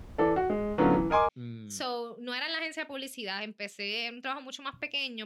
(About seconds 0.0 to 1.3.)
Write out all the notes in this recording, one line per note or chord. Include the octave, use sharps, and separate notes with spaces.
E3 A4 D5
F#4
G#3
A2 D3 F#3 B3 C#4 F4
E3
A#4 D#5 G#5 C6 D6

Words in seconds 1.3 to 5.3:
Mm. So, no era en la agencia de publicidad, empecé en un trabajo mucho más pequeño,